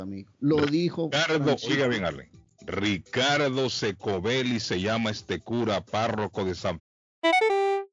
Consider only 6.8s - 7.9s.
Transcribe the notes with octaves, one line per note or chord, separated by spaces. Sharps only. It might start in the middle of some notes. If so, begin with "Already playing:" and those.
E4
F#5
A4
G4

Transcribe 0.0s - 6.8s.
amigo. Lo dijo Ricardo, oiga bien, Arlen. Ricardo Secovelli se llama este cura párroco de San